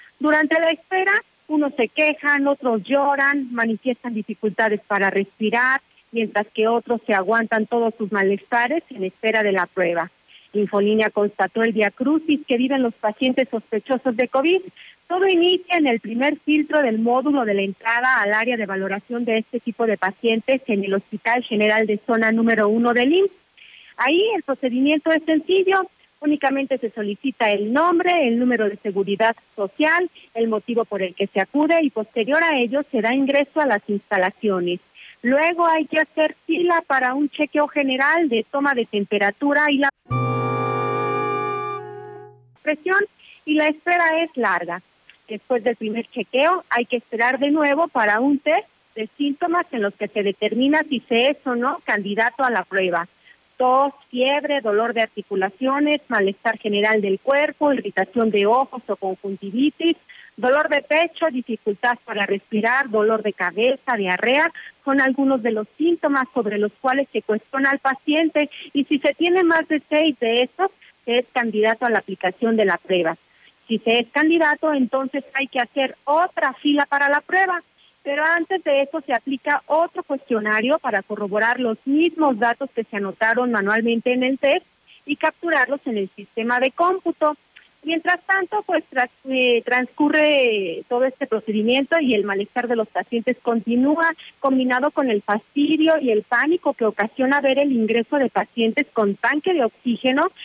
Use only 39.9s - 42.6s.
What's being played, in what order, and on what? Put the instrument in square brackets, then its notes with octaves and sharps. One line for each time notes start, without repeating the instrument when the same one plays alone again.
[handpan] B2 [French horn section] D#3 C4 A#4 [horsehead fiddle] F#4 G#4 [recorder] D6